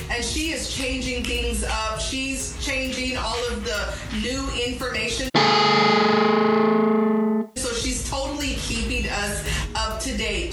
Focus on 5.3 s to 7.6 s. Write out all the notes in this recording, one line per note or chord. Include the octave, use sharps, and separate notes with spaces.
A3 G#4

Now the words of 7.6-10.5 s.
So she's totally keeping us up to date.